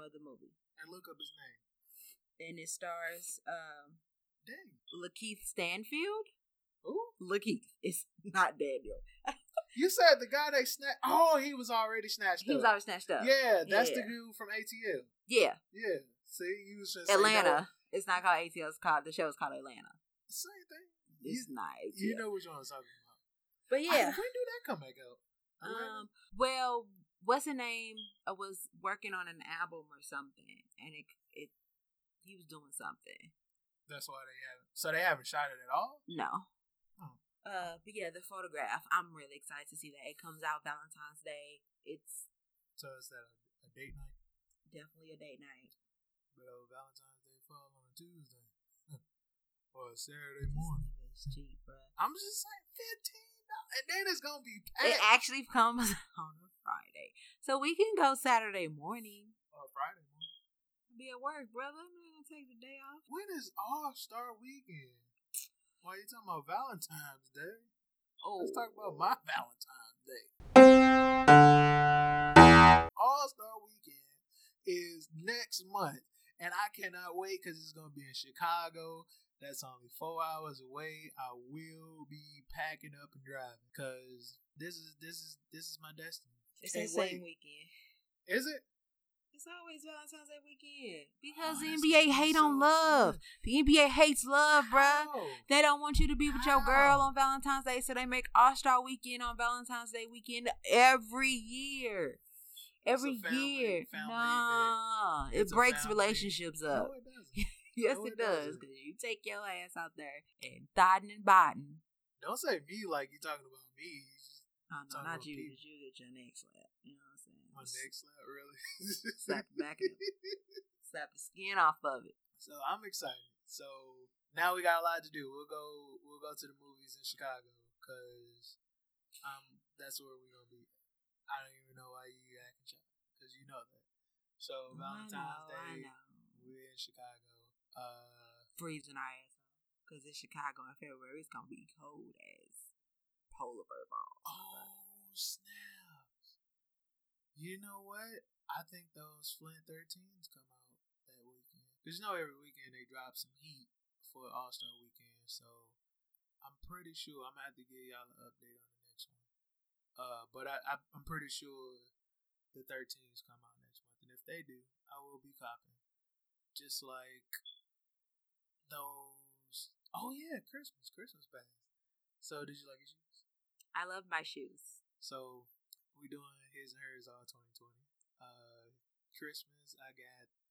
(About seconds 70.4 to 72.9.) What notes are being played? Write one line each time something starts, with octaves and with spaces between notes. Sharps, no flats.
C4
D3
E2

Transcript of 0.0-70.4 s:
of the movie. and look up his name. and it stars um Dang. Lakeith Stanfield. Who? Lakeith. It's not Daniel. You said the guy they snatched. Oh, he was already snatched He up. was always snatched up. Yeah, that's the dude from ATL. Yeah. Yeah. See, you was just Atlanta. It's not called ATL. It's called the show is called Atlanta. Same thing. It's You, not ATL. you know one I'm talking about. but yeah, I- yeah. when did that come back out? Atlanta? Um. Well, what's the name? I was working on an album or something, and it it he was doing something. that's why they haven't. So they haven't shot it at all. No. Uh, but yeah, the photograph. I'm really excited to see that. It comes out Valentine's Day. It's So is that a, a date night? definitely a date night. But uh, Valentine's Day fall on a Tuesday or a Saturday morning. It's cheap, bruh. I'm just saying fifteen dollars, and then it's gonna be It actually comes on a Friday, so we can go Saturday morning. or Friday morning. Be at work, brother. I'm gonna take the day off. When is All Star Weekend? Why are you talking about Valentine's Day? Oh, Let's talk about oh. my Valentine's Day.